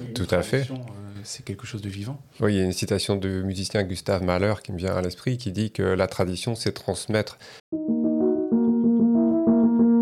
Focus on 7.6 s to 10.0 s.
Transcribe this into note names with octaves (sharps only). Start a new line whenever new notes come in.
D#4
A#3
D#4
F#4
F#4
A#3
A#3
A#3
A#3
E4
E4
A#3
A#3
A#3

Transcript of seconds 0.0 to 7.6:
Tout à fait. euh, c'est quelque chose de vivant. Oui, il y a une citation du musicien Gustave Mahler qui me vient à l'esprit qui dit que la tradition, c'est transmettre